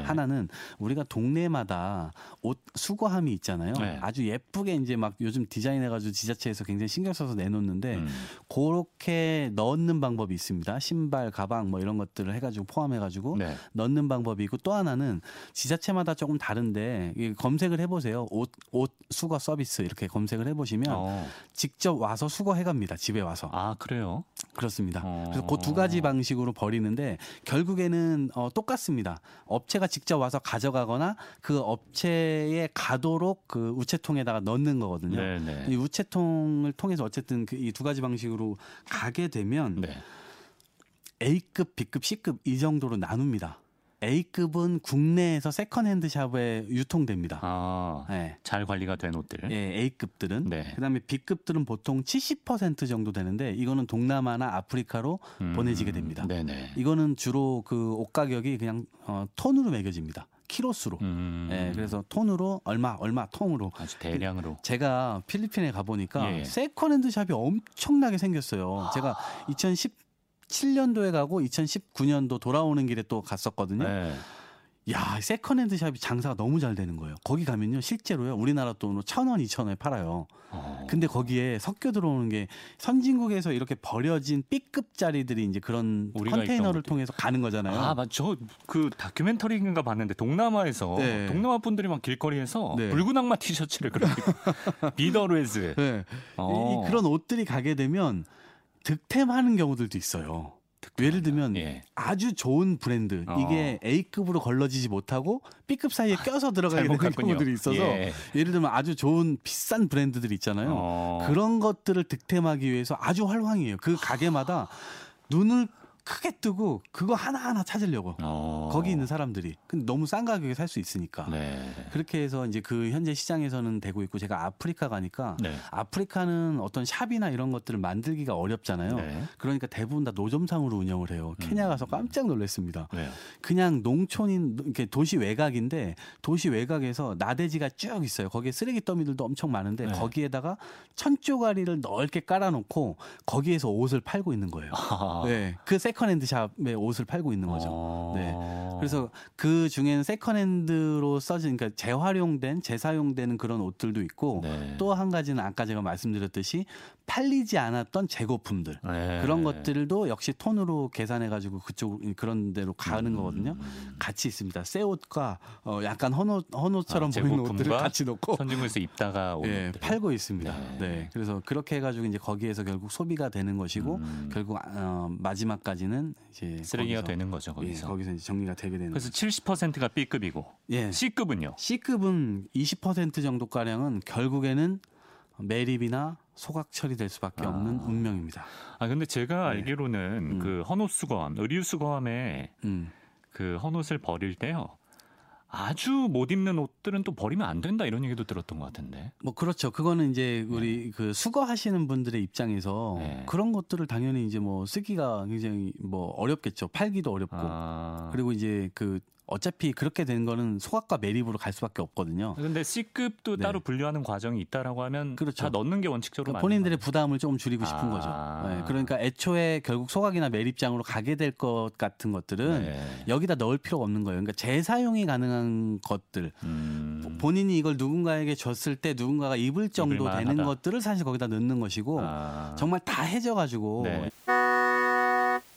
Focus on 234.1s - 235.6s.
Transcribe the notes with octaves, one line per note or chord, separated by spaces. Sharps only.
B3 F#4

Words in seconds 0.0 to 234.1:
하나는 우리가 동네마다 옷 수거함이 있잖아요. 네. 아주 예쁘게 이제 막 요즘 디자인해 가지고 지자체에서 굉장히 신경 써서 내놓는데 음. 그렇게 넣는 방법이 있습니다. 신발, 가방 뭐 이런 것들을 해 가지고 포함해 가지고 네. 넣는 방법이 있고 또 하나는 지자체마다 조금 다른데 검색을 해 보세요. 옷 옷 수거 서비스 이렇게 검색을 해 보시면 어. 직접 와서 수거해 갑니다. 집에 와서. 아, 그래요? 그렇습니다. 어. 그래서 그 두 가지 방식으로 버리는데 결국에는 어, 똑같습니다. 업체가 직접 와서 가져가거나 그 업체에 가도록 그 우체통에다가 넣는 거거든요. 네네. 네. 이 우체통을 통해서 어쨌든 그 이 두 가지 방식으로 가게 되면 네. A급, B급, C급 이 정도로 나눕니다. A급은 국내에서 second-hand shop에 유통됩니다. 아, 네. 잘 관리가 된 옷들. 네, A급들은. 네. 그다음에 B급들은 보통 70% 정도 되는데 이거는 동남아나 아프리카로 음, 보내지게 됩니다. 네네. 이거는 주로 그 옷 가격이 그냥 어, 톤으로 매겨집니다. 키로수로. 음. 예, 그래서 톤으로 얼마 얼마 통으로. 아주 대량으로. 제가 필리핀에 가 보니까 예. second-hand shop이 엄청나게 생겼어요. 제가 2010 2017년도에 가고 2019년도 돌아오는 길에 또 갔었거든요. 네. 야, second-hand shop이 장사가 너무 잘 되는 거예요. 거기 가면요, 실제로요, 우리나라 돈으로 천 원, 이천 원에 팔아요. 어. 근데 거기에 섞여 들어오는 게 선진국에서 이렇게 버려진 B급짜리들이 이제 그런 컨테이너를 통해서 가는 거잖아요. 아, 맞, 저, 그 다큐멘터리인가 봤는데 동남아에서 네. 동남아 분들이 막 길거리에서 네. 붉은 악마 티셔츠를 그렇게 Be the Reds. 네. 어. 이, 그런 옷들이 가게 되면 득템하는 경우들도 있어요. 예를 들면 예. 아주 좋은 브랜드 어. 이게 A급으로 걸러지지 못하고 B급 사이에 껴서 들어가게 되는 경우들이 있어서 예. 를 들면 아주 좋은 비싼 브랜드들 있잖아요. 어. 그런 것들을 득템하기 위해서 아주 활황이에요. 그 가게마다 눈을 크게 뜨고 그거 하나하나 찾으려고 어. 거기 있는 사람들이 근데 너무 싼 가격에 살 수 있으니까 네. 그렇게 해서 이제 그 현재 시장에서는 되고 있고 제가 아프리카 가니까 네. 아프리카는 어떤 샵이나 이런 것들을 만들기가 어렵잖아요 네. 그러니까 대부분 다 노점상으로 운영을 해요 음. 케냐 가서 깜짝 놀랐습니다 네. 그냥 농촌인 이렇게 도시 외곽인데 도시 외곽에서 나대지가 쭉 있어요 거기에 쓰레기 더미들도 엄청 많은데 네. 거기에다가 천조가리를 넓게 깔아놓고 거기에서 옷을 팔고 있는 거예요 네. 그 second-hand shop에 옷을 팔고 있는 거죠. 어. 네. 그래서 그 중에는 세컨핸드로 써진 그러니까 재활용된 재사용되는 그런 옷들도 있고 네. 또한 가지는 아까 제가 말씀드렸듯이 팔리지 않았던 재고품들 네. 그런 것들도 역시 톤으로 계산해 가지고 그쪽 그런 데로 가는 음. 거거든요. 같이 있습니다. 새 옷과 어 약간 헌옷 헌옷처럼 아, 보이는 옷들을 같이 놓고 선진국에서 입다가 네, 팔고 있습니다. 네. 네. 그래서 그렇게 해 가지고 이제 거기에서 결국 소비가 되는 것이고 음. 결국 어 마지막까지 는 이제 쓰레기가 되는 거죠. 거기서. 예, 거기서 이제 정리가 되게 되는. 그래서 70%가 B급이고 예. C급은요? C급은 20% 정도 가량은 결국에는 매립이나 소각 처리될 수밖에 아. 없는 운명입니다. 아 근데 제가 네. 알기로는 음. 그 헌옷 수거함, 의류 수거함에 음. 그 헌옷을 버릴 때요. 아주 못 입는 옷들은 또 버리면 안 된다 이런 얘기도 들었던 것 같은데. 뭐 그렇죠. 그거는 이제 우리 네. 그 수거하시는 분들의 입장에서 네. 그런 것들을 당연히 이제 뭐 쓰기가 굉장히 뭐 어렵겠죠. 팔기도 어렵고. 아. 그리고 이제 그 어차피 그렇게 된 거는 소각과 매립으로 갈 수밖에 없거든요. 근데 C급도 네. 따로 분류하는 과정이 있다라고 하면 그렇죠. 다 넣는 게 원칙적으로 그러니까 본인들의 부담을 조금 줄이고 싶은 아. 거죠. 네. 그러니까 애초에 결국 소각이나 매립장으로 가게 될 것 같은 것들은 네. 여기다 넣을 필요가 없는 거예요. 그러니까 재사용이 가능한 것들 음. 본인이 이걸 누군가에게 줬을 때 누군가가 입을 정도 되는 것들을 사실 거기다 넣는 것이고 아. 정말 다 해져가지고 네.